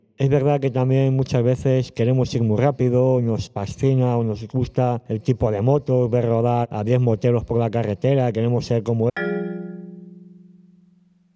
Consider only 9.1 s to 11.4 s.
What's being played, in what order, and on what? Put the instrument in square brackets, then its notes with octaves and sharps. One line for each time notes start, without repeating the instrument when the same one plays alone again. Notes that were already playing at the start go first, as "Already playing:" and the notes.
[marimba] F3 G3 F4 G#4 D5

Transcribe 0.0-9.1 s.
Es verdad que también muchas veces queremos ir muy rápido, nos fascina o nos gusta el tipo de moto, ver rodar a 10 moteros por la carretera, queremos ser como